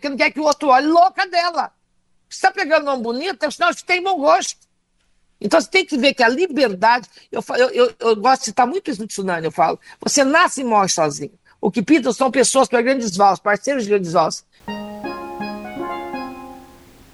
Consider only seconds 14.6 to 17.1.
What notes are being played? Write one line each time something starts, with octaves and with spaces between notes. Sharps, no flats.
G#3 A#5
C#4 F4 G#5
G#3 G#5
F#5
C#4 F4
F5
C4 G#5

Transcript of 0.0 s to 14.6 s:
Porque não quer que o outro olhe louca dela. Você está pegando um homem bonito, é sinal que tem bom gosto. Então você tem que ver que a liberdade. Eu, eu, eu, eu gosto de citar muito isso no Tsunami, eu falo. Você nasce e morre sozinho. O que pintam são pessoas para grandes valsos, parceiros de grandes valsos.